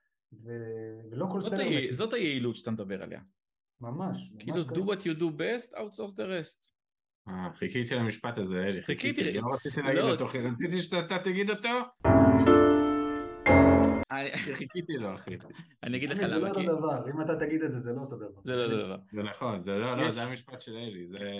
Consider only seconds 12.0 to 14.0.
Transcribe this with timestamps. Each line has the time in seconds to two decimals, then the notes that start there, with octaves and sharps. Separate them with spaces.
12.04 C2 F#2 A2
12.46 D4 F4 A4
13.46 F1 C2 A3 C#4 C5 C7